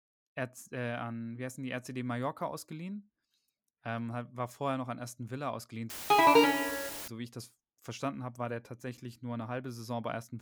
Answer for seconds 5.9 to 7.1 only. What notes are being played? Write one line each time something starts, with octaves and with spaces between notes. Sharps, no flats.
G#4
E4
D4
A#4
C#4